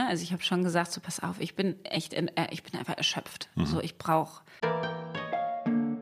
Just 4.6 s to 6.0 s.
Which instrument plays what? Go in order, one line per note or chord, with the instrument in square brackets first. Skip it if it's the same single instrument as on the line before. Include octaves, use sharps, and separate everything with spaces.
[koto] E3 A#3 D5
G5
C#5 D#5
[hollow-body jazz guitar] F5
D3 A#3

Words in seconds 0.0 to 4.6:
Also ich habe schon gesagt, so pass auf, ich bin echt, in, äh, ich bin einfach erschöpft. Mhm. So, ich brauche